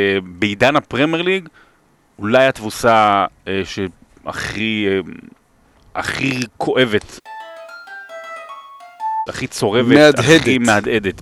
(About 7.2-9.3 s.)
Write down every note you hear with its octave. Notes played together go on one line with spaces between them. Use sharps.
A5
E4
D#5
F6
G4
E5
E5
D#5
C#6
F5
A5